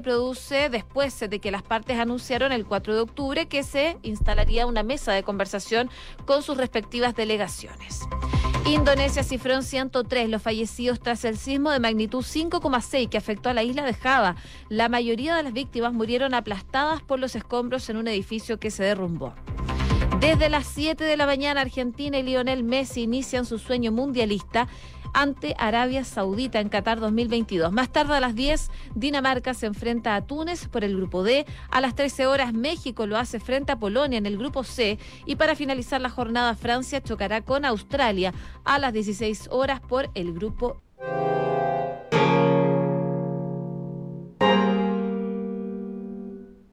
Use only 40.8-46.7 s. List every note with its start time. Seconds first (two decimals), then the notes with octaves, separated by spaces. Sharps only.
41.00 E2 C#3 E3 G4 C5 G5
42.12 C#3 F3 A#3
44.41 G3 A#3 B3 G#4 C5 A#5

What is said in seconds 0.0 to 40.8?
produce después de que las partes anunciaron el 4 de octubre que se instalaría una mesa de conversación con sus respectivas delegaciones. Indonesia cifró en 103 los fallecidos tras el sismo de magnitud 5,6 que afectó a la isla de Java. La mayoría de las víctimas murieron aplastadas por los escombros en un edificio que se derrumbó. Desde las 7 de la mañana, Argentina y Lionel Messi inician su sueño mundialista ante Arabia Saudita en Qatar 2022. Más tarde a las 10, Dinamarca se enfrenta a Túnez por el grupo D. A las 13 horas, México lo hace frente a Polonia en el grupo C. Y para finalizar la jornada, Francia chocará con Australia a las 16 horas por el grupo